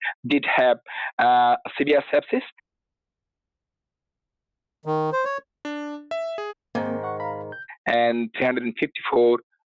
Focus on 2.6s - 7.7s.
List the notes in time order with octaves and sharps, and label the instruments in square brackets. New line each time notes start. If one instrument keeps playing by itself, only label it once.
[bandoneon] D#3
C5
C#5
[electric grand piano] D4
E5
G#4
[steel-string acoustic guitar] G#2 D#3 [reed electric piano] A#3 C4
[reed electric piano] F#5 C#6
F5 A#5 B5
G6